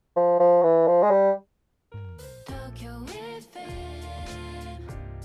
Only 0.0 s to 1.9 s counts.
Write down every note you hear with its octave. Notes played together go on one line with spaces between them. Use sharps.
F3
F3
E3
F3
G#3
G3